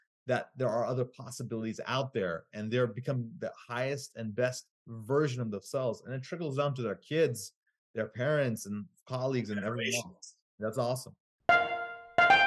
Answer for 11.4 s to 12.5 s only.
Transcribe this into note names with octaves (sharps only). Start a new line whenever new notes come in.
F5
F5
G5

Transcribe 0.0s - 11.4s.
that there are other possibilities out there and they're become the highest and best version of themselves and it trickles down to their kids their parents and colleagues and everyone else that's awesome